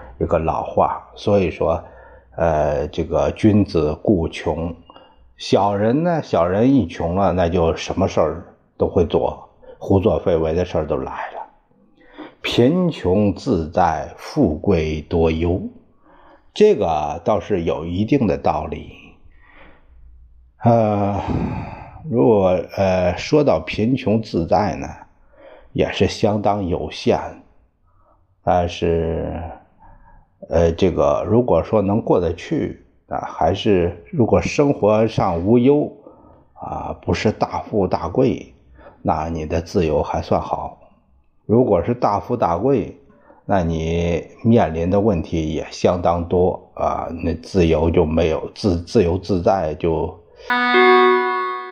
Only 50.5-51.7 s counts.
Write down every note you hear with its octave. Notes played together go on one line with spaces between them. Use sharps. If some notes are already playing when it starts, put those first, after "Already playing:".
Already playing: B3
F#4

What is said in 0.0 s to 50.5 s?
一个老话。所以说，呃，这个君子固穷，小人呢，小人一穷了，那就什么事儿都会做，胡作非为的事儿都来了。贫穷自在，富贵多忧。这个倒是有一定的道理，呃，如果呃说到贫穷自在呢，也是相当有限，但是呃，这个如果说能过得去啊，还是如果生活上无忧啊，不是大富大贵，那你的自由还算好；如果是大富大贵，那你面临的问题也相当多啊，那自由就没有自自由自在就